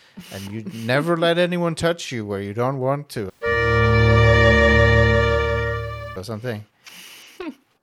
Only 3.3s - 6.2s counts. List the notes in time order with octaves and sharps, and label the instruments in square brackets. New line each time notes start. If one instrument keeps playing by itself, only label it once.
[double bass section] D2 A2 [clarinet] A#4 [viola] D5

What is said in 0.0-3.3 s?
and you never let anyone touch you where you don't want to,